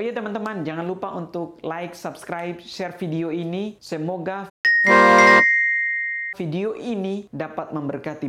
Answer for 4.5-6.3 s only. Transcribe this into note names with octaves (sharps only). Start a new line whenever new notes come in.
A#6
G3 A#3 F4 C5 C7
C7
A#6